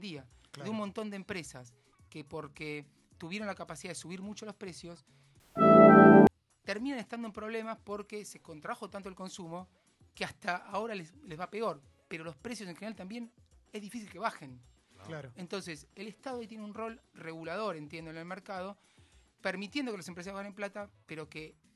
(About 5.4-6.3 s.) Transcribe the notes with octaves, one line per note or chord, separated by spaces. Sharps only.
A1 A2 G3 B3 D4 E5
G5